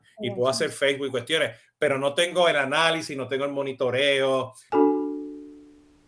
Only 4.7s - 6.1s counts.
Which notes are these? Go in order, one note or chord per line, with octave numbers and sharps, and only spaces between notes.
D4 F#4 A4 G#5